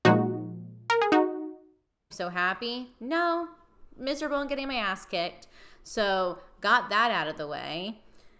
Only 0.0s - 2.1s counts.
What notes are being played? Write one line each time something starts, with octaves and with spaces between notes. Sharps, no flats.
A#2 F3 G#3 D#4 F#4
A#4
G#4
D#4 F#4